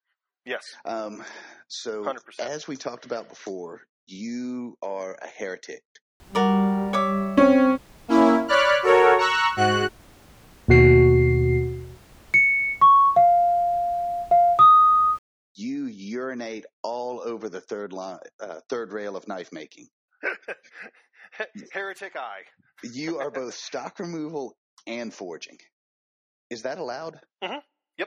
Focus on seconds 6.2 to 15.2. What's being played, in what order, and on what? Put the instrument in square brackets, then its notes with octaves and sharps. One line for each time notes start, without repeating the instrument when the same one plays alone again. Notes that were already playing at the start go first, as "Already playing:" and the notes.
[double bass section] G3 [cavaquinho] F#4 A#4 D5
[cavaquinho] C#5 E5 D6
[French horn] C4 [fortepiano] C#4
[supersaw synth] A#3 C#4 E4
C#5 D5 B5 F6 F#6
F#4 A4 A#4 C#5
A#5 C#6 E6 F#6
G#2 F#4 F#6
[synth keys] D#2 B2 F#4 C7
[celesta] C#7
C#6
F5
F5
D#6